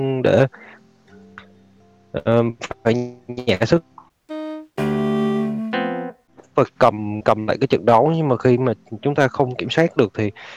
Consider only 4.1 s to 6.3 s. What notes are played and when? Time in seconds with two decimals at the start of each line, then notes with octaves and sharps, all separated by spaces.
4.30 D#4
4.78 D2 A3 G4
5.73 F3 B3 C4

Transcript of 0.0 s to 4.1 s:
để um, phải nhẹ sức